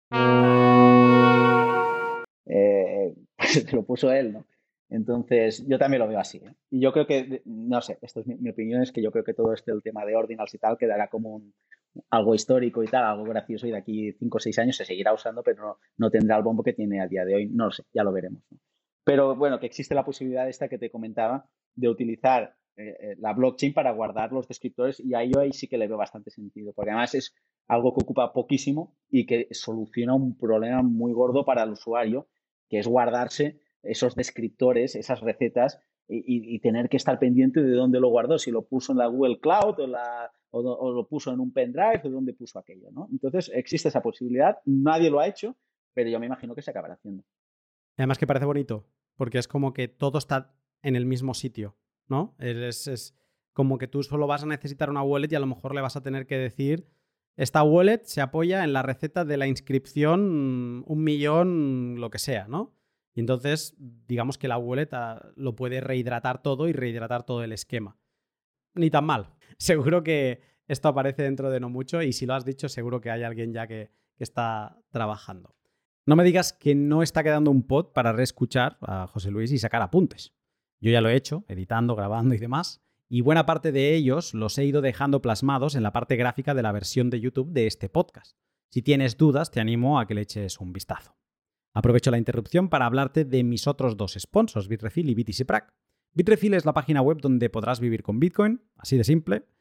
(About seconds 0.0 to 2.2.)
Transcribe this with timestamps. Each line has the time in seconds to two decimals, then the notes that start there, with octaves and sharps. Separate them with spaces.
0.13 B2 A#3
0.43 B3 F#4
1.07 A#4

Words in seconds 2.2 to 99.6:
eh, pues lo puso él, ¿no? Entonces, yo también lo veo así. ¿eh? Y yo creo que, no sé, esto es mi, opinión, es que yo creo que todo este el tema de ordinals y tal quedará como un, algo histórico y tal, algo gracioso y de aquí cinco o seis años se seguirá usando, pero no, tendrá el bombo que tiene a día de hoy. No lo sé, ya lo veremos. Pero bueno, que existe la posibilidad esta que te comentaba de utilizar eh, eh, la blockchain para guardar los descriptores y ahí yo ahí sí que le veo bastante sentido, porque además es algo que ocupa poquísimo y que soluciona un problema muy gordo para el usuario, que es guardarse esos descriptores, esas recetas y, tener que estar pendiente de dónde lo guardó, si lo puso en la Google Cloud o, lo puso en un pendrive o dónde puso aquello, ¿no? Entonces existe esa posibilidad, nadie lo ha hecho, pero yo me imagino que se acabará haciendo. Además que parece bonito, porque es como que todo está en el mismo sitio, ¿no? Es, como que tú solo vas a necesitar una wallet y a lo mejor le vas a tener que decir, esta wallet se apoya en la receta de la inscripción un millón, lo que sea, ¿no? Y entonces, digamos que la wallet ah, lo puede rehidratar todo y rehidratar todo el esquema. Ni tan mal. Seguro que esto aparece dentro de no mucho y si lo has dicho, seguro que hay alguien ya que está trabajando. No me digas que no está quedando un pod para reescuchar a José Luis y sacar apuntes. Yo ya lo he hecho, editando, grabando y demás, y buena parte de ellos los he ido dejando plasmados en la parte gráfica de la versión de YouTube de este podcast. Si tienes dudas, te animo a que le eches un vistazo. Aprovecho la interrupción para hablarte de mis otros dos sponsors, Bitrefill y BTC. Bitrefill es la página web donde podrás vivir con Bitcoin, así de simple,